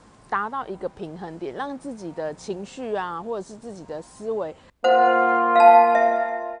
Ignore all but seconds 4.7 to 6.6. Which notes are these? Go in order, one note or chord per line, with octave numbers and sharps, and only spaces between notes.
A#3 F4 C5 F#5
F5 A5
E5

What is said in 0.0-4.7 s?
达到一个平衡点，让自己的情绪啊，或者是自己的思维